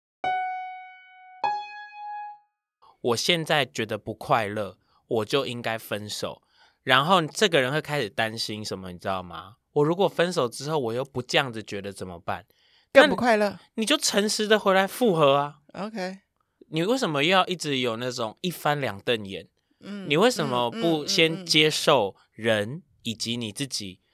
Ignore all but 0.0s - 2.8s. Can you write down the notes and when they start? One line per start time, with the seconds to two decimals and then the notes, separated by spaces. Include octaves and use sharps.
0.24 F#5
1.44 G#5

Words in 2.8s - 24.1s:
我现在觉得不快乐，我就应该分手。然后这个人会开始担心什么，你知道吗？我如果分手之后，我又不这样子觉得怎么办？更不快乐？你就诚实的回来复合啊。OK，你为什么又要一直有那种一翻两瞪眼？嗯，你为什么不先接受人以及你自己？